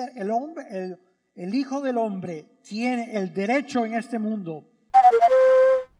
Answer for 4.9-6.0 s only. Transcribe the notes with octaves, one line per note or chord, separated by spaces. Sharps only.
G5
F#5
A#4
F5
C5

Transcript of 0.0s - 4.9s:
el hombre, el Hijo del Hombre tiene el derecho en este mundo